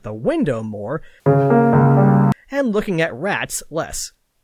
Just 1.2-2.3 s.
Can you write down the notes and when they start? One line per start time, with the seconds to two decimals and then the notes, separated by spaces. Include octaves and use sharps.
1.26 C#3
1.50 A#3
1.73 C#2
1.97 G3